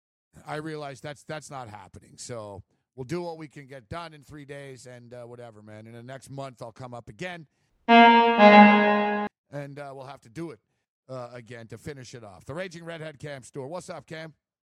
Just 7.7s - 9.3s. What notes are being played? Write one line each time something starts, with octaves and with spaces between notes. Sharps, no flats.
A#3
G#3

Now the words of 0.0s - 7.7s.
I realized that's that's not happening. So we'll do what we can get done in three days and uh, whatever, man. In the next month I'll come up again,